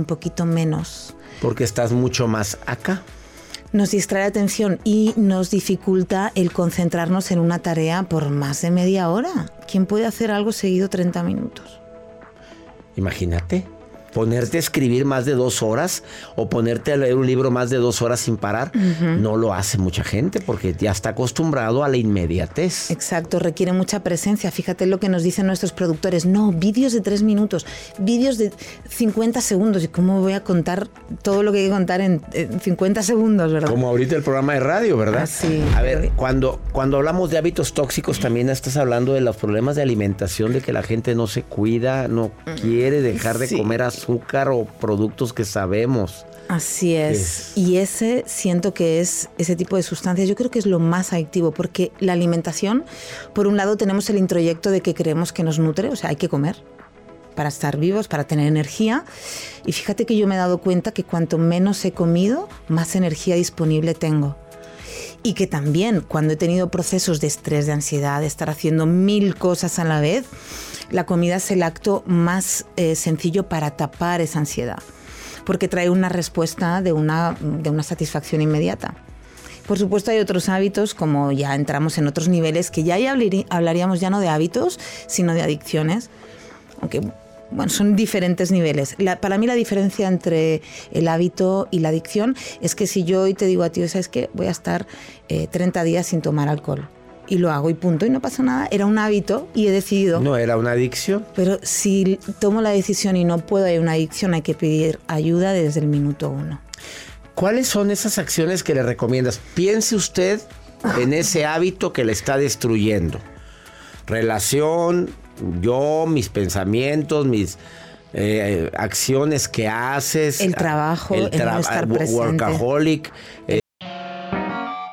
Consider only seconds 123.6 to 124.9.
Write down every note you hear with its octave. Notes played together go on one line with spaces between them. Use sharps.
F#3 F4
G3 B3 D#4
A#3 C#4 F#5 G#5
D6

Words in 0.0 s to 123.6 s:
un poquito menos. Porque estás mucho más acá. Nos distrae la atención y nos dificulta el concentrarnos en una tarea por más de media hora. ¿Quién puede hacer algo seguido 30 minutos? Imagínate. Ponerte a escribir más de dos horas o ponerte a leer un libro más de dos horas sin parar, no lo hace mucha gente porque ya está acostumbrado a la inmediatez. Exacto, requiere mucha presencia. Fíjate lo que nos dicen nuestros productores. No, vídeos de tres minutos, vídeos de 50 segundos. ¿Y cómo voy a contar todo lo que hay que contar en, en 50 segundos, verdad? Como ahorita el programa de radio, ¿verdad? Ah, sí. A ver, cuando, cuando hablamos de hábitos tóxicos, también estás hablando de los problemas de alimentación, de que la gente no se cuida, no quiere dejar de Sí. comer azúcar o productos que sabemos. Así es. Es- Y ese siento que es ese tipo de sustancias, yo creo que es lo más adictivo, porque la alimentación, por un lado tenemos el introyecto de que creemos que nos nutre, o sea, hay que comer para estar vivos, para tener energía. Y fíjate que yo me he dado cuenta que cuanto menos he comido, más energía disponible tengo. Y que también cuando he tenido procesos de estrés, de ansiedad, de estar haciendo mil cosas a la vez, la comida es el acto más eh, sencillo para tapar esa ansiedad, porque trae una respuesta de una, de una satisfacción inmediata. Por supuesto hay otros hábitos, como ya entramos en otros niveles, que ya hablaríamos ya no de hábitos, sino de adicciones, aunque bueno, son diferentes niveles. La- para mí la diferencia entre el hábito y la adicción es que si yo hoy te digo a ti, ¿sabes qué? Voy a estar eh, 30 días sin tomar alcohol. Y lo hago y punto, y no pasa nada. Era un hábito y he decidido. No era una adicción. Pero si tomo la decisión y no puedo, hay una adicción, hay que pedir ayuda desde el minuto uno. ¿Cuáles son esas acciones que le recomiendas? Piense usted en ese hábito que le está destruyendo. Relación, yo, mis pensamientos, mis eh, acciones que haces. El trabajo, el no tra- estar presente. Workaholic. El